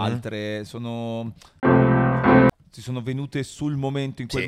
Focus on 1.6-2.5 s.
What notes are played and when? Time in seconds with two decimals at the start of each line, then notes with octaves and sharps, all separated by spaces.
1.63 C#2 C3 F3 A3 C4
2.24 C#2 C3 F3 A3 C4